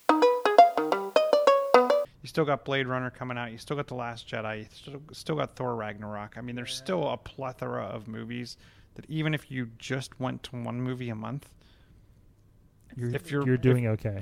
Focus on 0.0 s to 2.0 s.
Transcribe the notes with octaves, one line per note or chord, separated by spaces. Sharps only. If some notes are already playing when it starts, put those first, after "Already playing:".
D#4
B4
G#4
F5
D#3
G3
D#5
D5
C#5
B3
D5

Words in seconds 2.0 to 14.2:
You still got Blade Runner coming out. You still got The Last Jedi. You still, still got Thor Ragnarok. I mean, there's still a plethora of movies that even if you just went to one movie a month, you're, if you're you're doing if okay.